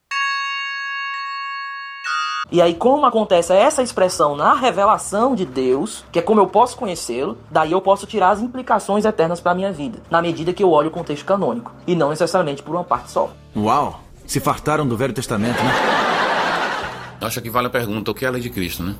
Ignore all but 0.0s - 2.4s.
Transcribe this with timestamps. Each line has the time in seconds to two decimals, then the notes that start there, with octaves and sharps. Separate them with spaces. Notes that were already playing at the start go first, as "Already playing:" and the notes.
0.11 C#6 G#6 A#6 C#7 E7 F7
1.14 A#6
2.04 D#6 F6 F#6 A#6 E7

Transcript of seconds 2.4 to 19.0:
E aí, como acontece essa expressão na revelação de Deus, que é como eu posso conhecê-lo, daí eu posso tirar as implicações eternas para a minha vida, na medida que eu olho o contexto canônico, e não necessariamente por uma parte só. Uau! Se fartaram do Velho Testamento, né? Acho que vale a pergunta, o que é a lei de Cristo, né?